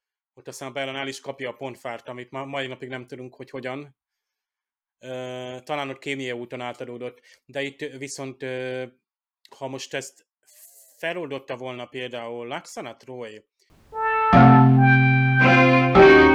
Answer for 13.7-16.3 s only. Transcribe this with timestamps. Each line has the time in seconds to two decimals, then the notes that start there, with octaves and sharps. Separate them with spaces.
13.94 A4
14.33 C3 A3 D5 F5
14.78 G5
15.40 C4 F4
15.95 D#2 C#4 D#4 F#4 G4 G5 G#5